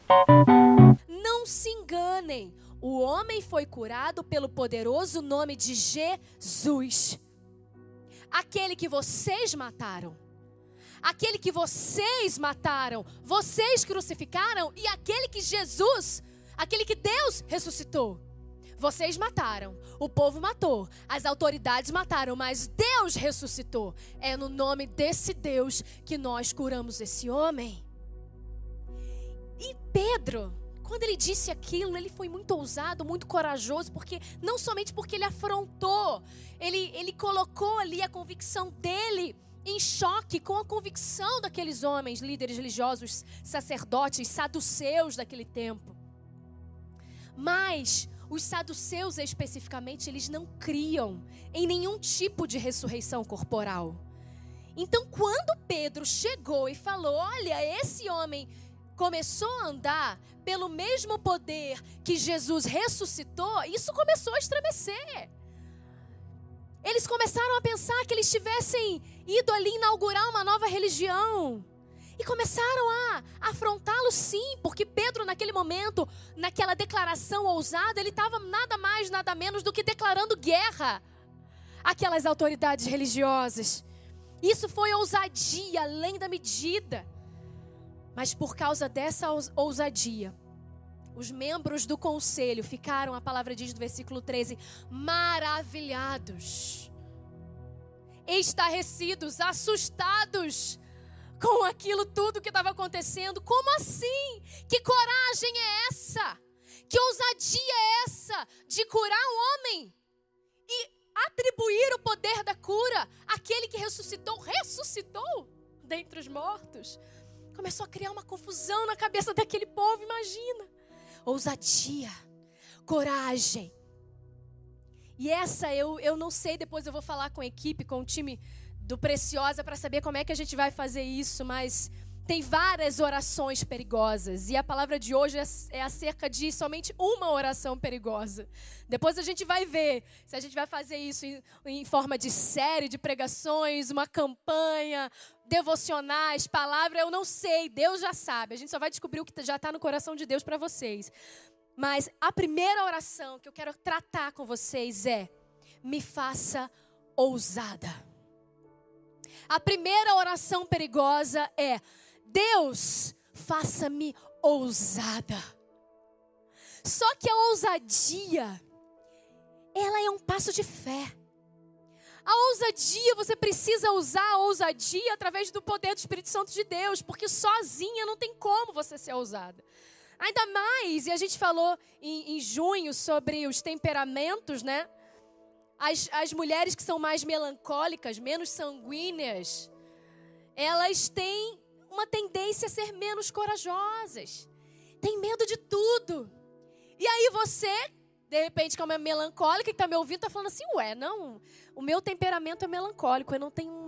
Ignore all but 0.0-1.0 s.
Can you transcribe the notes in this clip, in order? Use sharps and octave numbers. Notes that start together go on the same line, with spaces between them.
C#5 F#5 A#5 C6
C3 D4 D5 B5
B3 G4 F#5 A5
C2 C3 A3 C#4 F#4 F#5